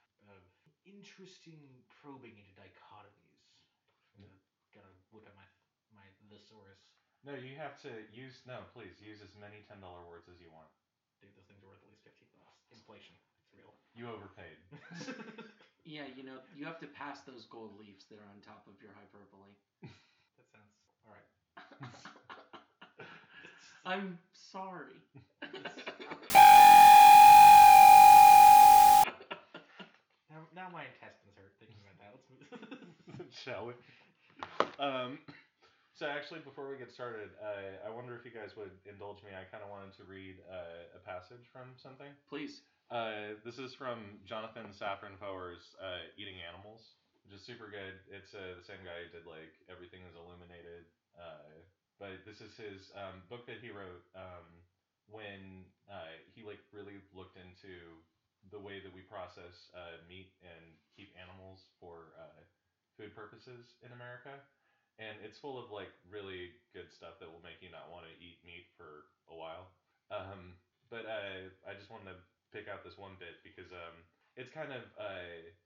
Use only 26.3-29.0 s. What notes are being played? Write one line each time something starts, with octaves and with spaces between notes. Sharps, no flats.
G5 G#5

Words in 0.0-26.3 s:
of interesting probing into dichotomies. Hmm. I'm gotta whip out my my thesaurus. no, you have to use no, please use as many ten dollar words as you want. Dude, those things are worth at least fifteen bucks. Inflation, it's real. You overpaid. Yeah, you know, you have to pass those gold leaves that are on top of your hyperbole. that sounds all right. I'm sorry.